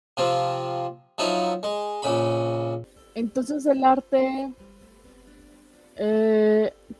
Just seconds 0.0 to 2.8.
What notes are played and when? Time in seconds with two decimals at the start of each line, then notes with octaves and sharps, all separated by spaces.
0.17 C3 F3 C4
1.18 F3 F#3 D#4 E4
1.63 G#3
2.02 A#1 C#3 B5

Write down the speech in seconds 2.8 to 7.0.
entonces el arte, eh,